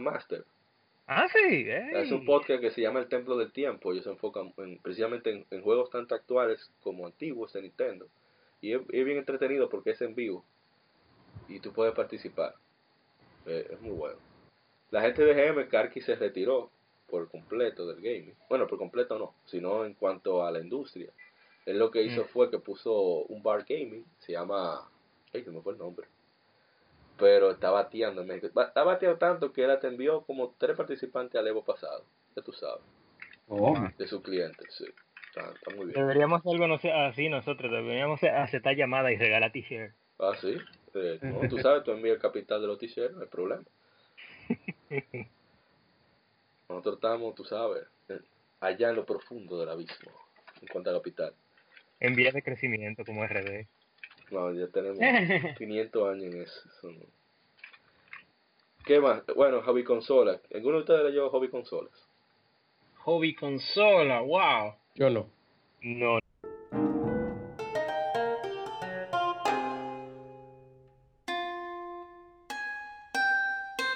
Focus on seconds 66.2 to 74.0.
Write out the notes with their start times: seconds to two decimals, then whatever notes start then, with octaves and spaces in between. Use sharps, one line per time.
66.44 A4
66.72 D3 G#3 A#3 C4 D4 D#4
66.91 D2 A#3
67.03 D1 G1 B4
67.59 A4
67.75 D#4
67.88 G5
68.15 A#3
68.44 G4
68.66 A4
68.82 F#3
69.13 F4
69.45 C3 G#4
71.28 F4
72.50 G#5
73.15 G5
73.79 C5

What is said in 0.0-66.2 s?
Master. Ah, sí. ey. Es un podcast que se llama El Templo del Tiempo. Ellos se enfocan en- precisamente en, en juegos tanto actuales como antiguos de Nintendo. Y es, es bien entretenido porque es en vivo. Y tú puedes participar. Eh, es muy bueno. La gente de GM, Karki se retiró por completo del gaming. Bueno, por completo no, sino en cuanto a la industria. Él lo que hizo Mm. fue que puso un bar gaming, se llama... Ay, se me fue el nombre. Pero está bateando en México. Está bateando tanto que él atendió como tres participantes al Evo pasado. Ya tú sabes. Oh, De sus clientes, sí. Está, está muy bien. Deberíamos hacer algo no sé, así nosotros. Deberíamos aceptar llamadas y regalar t-shirt. Ah, sí. Eh, no, tú sabes, tú envías el capital de los t-shirts, no hay problema. Nosotros estamos, tú sabes, allá en lo profundo del abismo, en cuanto a capital. En vías de crecimiento como RD. No, ya tenemos 500 años en eso. eso no. ¿Qué más? Bueno, hobby consolas. ¿Alguno de ustedes leyó hobby consolas? Hobby consola, wow. Yo no. No,